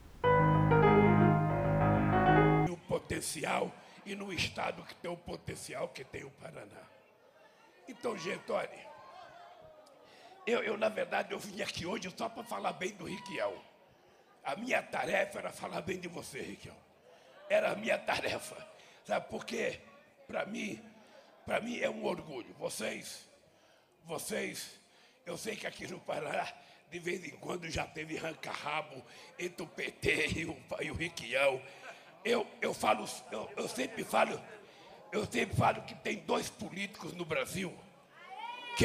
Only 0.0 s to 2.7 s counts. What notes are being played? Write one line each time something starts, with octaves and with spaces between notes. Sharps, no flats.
G#1 B4
D#3
G#1
G#2 A#4
G#4
G#2
G#4
D#3 F4
D#3 F4
D#3
G#1
G#1
G#2
G#1
G#1 F#4
D#3 F#4
G#4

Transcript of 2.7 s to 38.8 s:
o potencial e num estado que tem o potencial que tem o Paraná. Então, gente, olha, eu, eu na verdade eu vim aqui hoje só para falar bem do Riquiel. A minha tarefa era falar bem de você, Riquiel. Era a minha tarefa. Sabe por quê? Para mim, para mim é um orgulho. Vocês, vocês eu sei que aqui no Paraná, de vez em quando, já teve ranca-rabo entre o PT e o, e o Riquião. Eu, eu falo, eu, eu sempre falo, eu sempre falo que tem dois políticos no Brasil, que